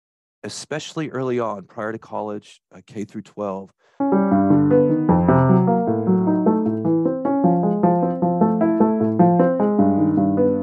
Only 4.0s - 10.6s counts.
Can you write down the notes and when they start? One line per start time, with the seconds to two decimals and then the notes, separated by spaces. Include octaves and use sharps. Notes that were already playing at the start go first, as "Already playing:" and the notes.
Already playing: C#4
4.12 G3
4.31 G2
4.50 D3
4.71 B3
4.89 D#3
5.09 F2
5.28 C3
5.49 F#3
5.67 A#3
5.87 A2
6.07 F#3
6.27 D#4
6.46 A3
6.66 A2
6.85 E3
7.05 C4
7.25 C#4
7.44 F3
7.63 G#3
7.83 F3
8.03 C4
8.22 F3
8.41 A3
8.61 E4
8.80 A3
9.00 A2
9.19 F3
9.39 C4
9.60 G#3
9.79 G2
9.98 D#3
10.17 G2
10.37 B3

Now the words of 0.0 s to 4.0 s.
especially early on, prior to college, uh, K through 12,